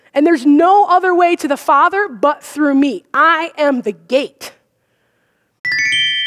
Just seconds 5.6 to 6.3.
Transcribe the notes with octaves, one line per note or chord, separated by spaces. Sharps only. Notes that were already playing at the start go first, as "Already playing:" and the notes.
B6
A6
C#7
D7
G7